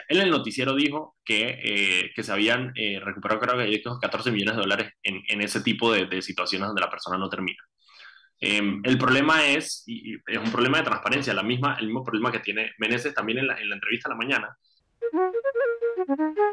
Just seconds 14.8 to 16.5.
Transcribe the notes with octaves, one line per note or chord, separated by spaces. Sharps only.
A#4
D#4
F#4
A#4
C#5
A#4
C#5
A#4
A#4
F#4
C#4
D#4
G#4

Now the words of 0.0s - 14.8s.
Él en el noticiero dijo que, eh, que se habían eh, recuperado, creo que 14 millones de dólares en, en ese tipo de, de situaciones donde la persona no termina. Eh, el problema es, y, y es un problema de transparencia, la misma, el mismo problema que tiene Meneses también en la, en la entrevista a la mañana.